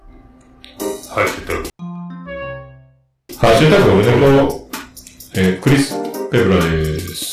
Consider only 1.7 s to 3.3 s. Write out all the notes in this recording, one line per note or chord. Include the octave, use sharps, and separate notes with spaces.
F3
F3
C4
C2 C#5
C3